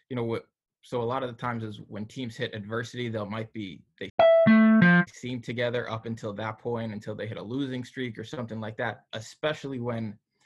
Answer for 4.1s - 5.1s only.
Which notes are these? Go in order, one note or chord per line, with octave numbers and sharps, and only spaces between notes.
E5
A3
F3